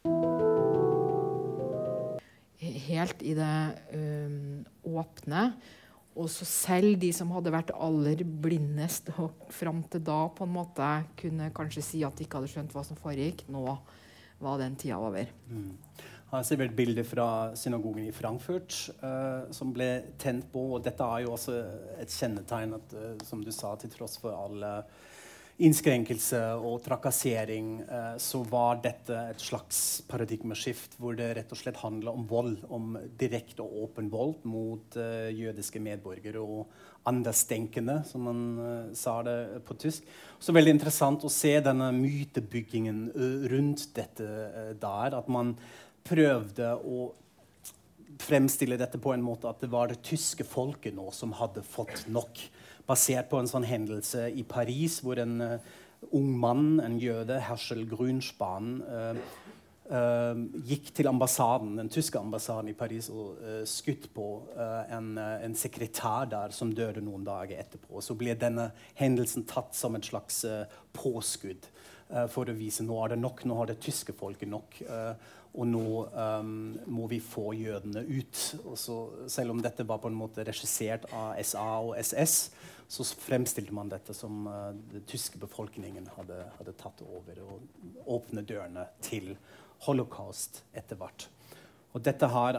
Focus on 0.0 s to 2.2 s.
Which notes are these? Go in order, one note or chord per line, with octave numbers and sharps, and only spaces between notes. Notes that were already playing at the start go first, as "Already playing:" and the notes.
E3 B3 E4
B4
A4
C3 D#3 F#3 G4
F#4
A4
G4
B2 A3 G4
B4
D#3 G3 B3 C5
D#5
C5
B4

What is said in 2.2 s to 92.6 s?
helt i det eh, åpne. Og så selv de som hadde vært aller blindest og fram til da på en måte kunne kanskje si at de ikke hadde skjønt hva som foregikk, nå var den tida over. Mm. Jeg har et bilde fra synagogen i Frankfurt uh, som ble tent på. og Dette er jo også et kjennetegn at, uh, som du sa, til tross for alle innskrenkelse og trakassering, eh, så var dette et slags paradigmeskift hvor det rett og slett handla om vold. Om direkte og åpen vold mot eh, jødiske medborgere og anderstenkende, som man eh, sa det på tysk. Så veldig interessant å se denne mytebyggingen rundt dette der. At man prøvde å fremstille dette på en måte at det var det tyske folket nå som hadde fått nok. Basert på en sånn hendelse i Paris hvor en uh, ung mann, en jøde, Herschel Grunspan, uh, uh, gikk til ambassaden, den tyske ambassaden i Paris og uh, skutt på eh, en, eh, en sekretær der som døde noen dager etterpå. Så ble denne hendelsen tatt som et slags eh, påskudd eh, for å vise nå er det nok, nå har det tyske folket nok. eh, og nå um, må vi få jødene ut. Så, selv om dette var på en måte regissert av SA og SS, så fremstilte man dette som uh, den tyske befolkningen hadde, hadde tatt over og åpne dørene til holocaust etter hvert. Og dette her